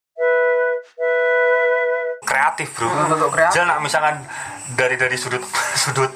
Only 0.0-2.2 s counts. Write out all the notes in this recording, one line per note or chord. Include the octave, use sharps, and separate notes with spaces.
B4 E5
B4 E5